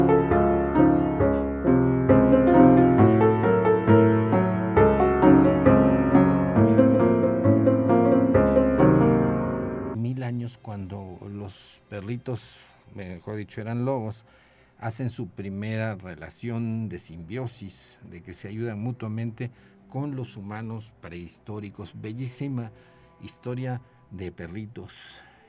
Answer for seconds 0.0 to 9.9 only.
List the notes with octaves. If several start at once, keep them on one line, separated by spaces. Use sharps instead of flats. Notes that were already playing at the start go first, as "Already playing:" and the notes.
Already playing: C#2 C#3 F3 F#4
A4
C#2 F4
C#3 F3 D#4
C#2 C#4
C3 F3
C#2 C4
C4
F4
C3 F3 D#4
F4
A2 F#4
A4
F#3 A#4
A4
A2 A#4
F#3
C#2 A4
F#4
C#3 F#3 D#4
C#4
C#2 C4
C#3 F#3
A2 A#3
C4
C4
F3 A#3
C4
A2 C#4
C4
F3 A#3
C#4
C4
C#2 C4
C4
C3 D#3 F#3
A#3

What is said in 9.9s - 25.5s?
mil años cuando los perritos, mejor dicho, eran lobos, hacen su primera relación de simbiosis, de que se ayudan mutuamente con los humanos prehistóricos. Bellísima historia de perritos.